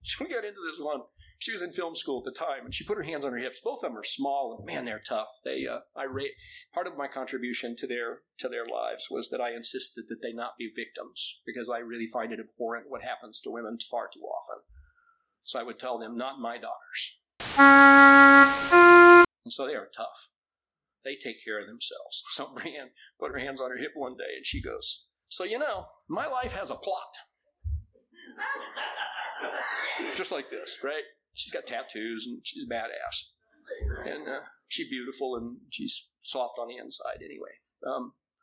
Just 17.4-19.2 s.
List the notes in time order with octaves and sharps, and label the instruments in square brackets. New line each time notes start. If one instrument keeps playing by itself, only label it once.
[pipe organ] C#4
F4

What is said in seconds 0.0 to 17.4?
We got into this one. she was in film school at the time, and she put her hands on her hips. Both of them are small, and man, they're tough. They, uh, I rate part of my contribution to their to their lives was that I insisted that they not be victims because I really find it abhorrent what happens to women far too often. So I would tell them, not my daughters.